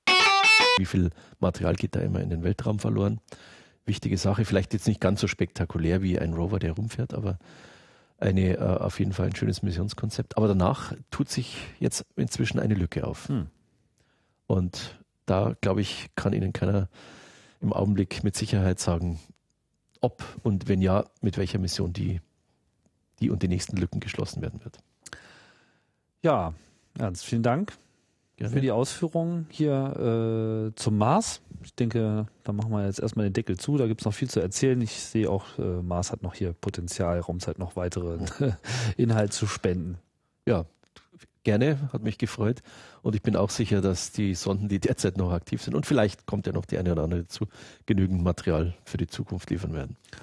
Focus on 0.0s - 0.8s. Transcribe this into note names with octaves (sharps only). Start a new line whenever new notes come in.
F#4
A4
G4
A4
B4